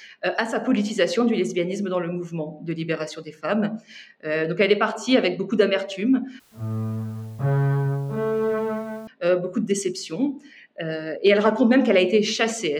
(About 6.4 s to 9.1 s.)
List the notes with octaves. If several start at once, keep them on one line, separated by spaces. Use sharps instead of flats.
A2
C#3
A3